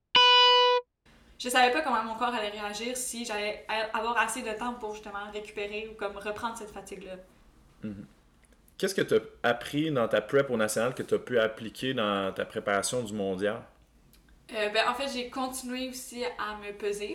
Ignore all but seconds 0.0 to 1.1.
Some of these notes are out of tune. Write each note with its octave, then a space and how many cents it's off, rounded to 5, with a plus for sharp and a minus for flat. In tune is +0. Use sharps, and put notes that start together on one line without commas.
B4 +0 B5 +0